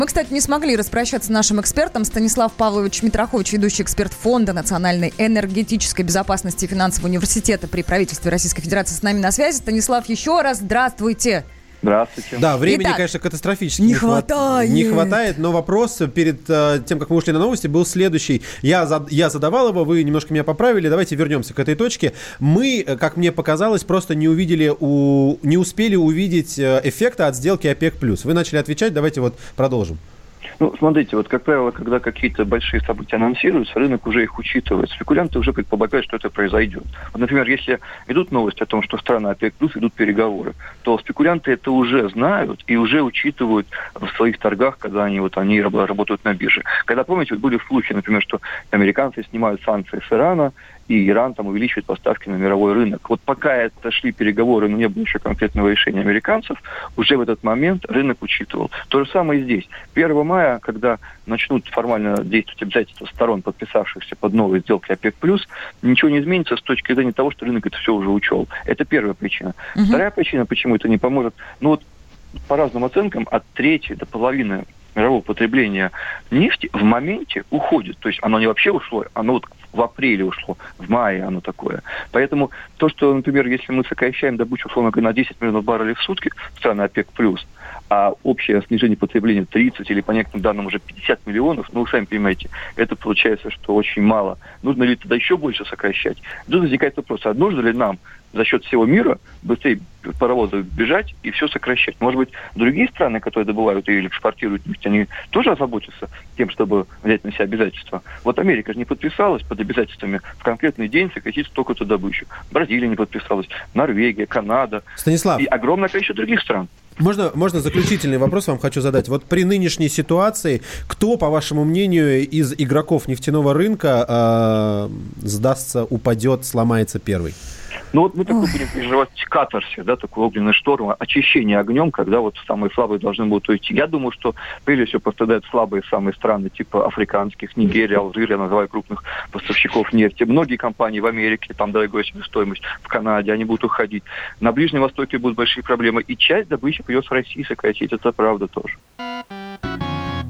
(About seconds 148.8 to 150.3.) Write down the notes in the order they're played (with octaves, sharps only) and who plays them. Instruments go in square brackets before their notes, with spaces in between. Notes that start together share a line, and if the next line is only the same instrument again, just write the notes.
[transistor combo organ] B3 F5
G3
[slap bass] A#1 F3 C#4 [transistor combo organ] E4 F#4
[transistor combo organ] F2 C#4 G#5 [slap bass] D3 D#3 B3
[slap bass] E2 B2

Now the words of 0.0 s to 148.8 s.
Мы, кстати, не смогли распрощаться с нашим экспертом. Станислав Павлович Митрохович, ведущий эксперт Фонда национальной энергетической безопасности и финансового университета при правительстве Российской Федерации с нами на связи. Станислав, еще раз здравствуйте. Здравствуйте. Да, времени, Итак, конечно, катастрофически не хват- хватает. Не хватает, но вопрос перед э, тем, как мы ушли на новости, был следующий. Я, зад- я задавал его, вы немножко меня поправили. Давайте вернемся к этой точке. Мы, э, как мне показалось, просто не увидели, у... не успели увидеть э, эффекта от сделки ОПЕК+. Вы начали отвечать, давайте вот продолжим. Ну, смотрите, вот, как правило, когда какие-то большие события анонсируются, рынок уже их учитывает. Спекулянты уже предполагают, что это произойдет. Вот, например, если идут новости о том, что страны ОПЕК плюс идут переговоры, то спекулянты это уже знают и уже учитывают в своих торгах, когда они, вот, они раб- работают на бирже. Когда, помните, вот были случаи, например, что американцы снимают санкции с Ирана, и Иран там увеличивает поставки на мировой рынок. Вот пока это шли переговоры, но не было еще конкретного решения американцев, уже в этот момент рынок учитывал. То же самое и здесь. 1 мая, когда начнут формально действовать обязательства сторон, подписавшихся под новой сделкой ОПЕК+, ничего не изменится с точки зрения того, что рынок это все уже учел. Это первая причина. Вторая причина, почему это не поможет, ну вот по разным оценкам, от трети до половины мирового потребления нефти в моменте уходит. То есть оно не вообще ушло, оно вот в апреле ушло, в мае оно такое. Поэтому то, что, например, если мы сокращаем добычу, условно говоря, на 10 миллионов баррелей в сутки, страны ОПЕК+, а общее снижение потребления 30 или по некоторым данным уже 50 миллионов, ну, вы сами понимаете, это получается, что очень мало. Нужно ли тогда еще больше сокращать? Тут возникает вопрос, а нужно ли нам за счет всего мира быстрее паровозов бежать и все сокращать. Может быть, другие страны, которые добывают или экспортируют нефть, они тоже озаботятся тем, чтобы взять на себя обязательства. Вот Америка же не подписалась под обязательствами в конкретный день сократить столько-то добычу. Бразилия не подписалась, Норвегия, Канада Станислав. и огромное количество других стран. Можно, можно заключительный вопрос вам хочу задать. Вот при нынешней ситуации, кто, по вашему мнению, из игроков нефтяного рынка э, сдастся, упадет, сломается первый? Ну вот мы такой будем переживать катарсис, да, такой огненный шторм, очищение огнем, когда вот самые слабые должны будут уйти. Я думаю, что прежде всего пострадают слабые самые страны, типа африканских, Нигерия, Алжир, я называю крупных поставщиков нефти. Многие компании в Америке, там дорогая себестоимость, в Канаде, они будут уходить. На Ближнем Востоке будут большие проблемы. И часть добычи придется в России сократить, это правда тоже.